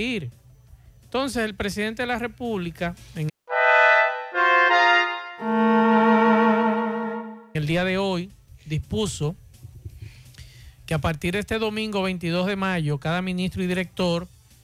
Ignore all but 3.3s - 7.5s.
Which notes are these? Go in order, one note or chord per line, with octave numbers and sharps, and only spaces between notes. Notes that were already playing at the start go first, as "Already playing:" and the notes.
B4 D#5 E5 G5 A5
F4 F#4 C5
F4 G#4 F5 A#5
A3 A#4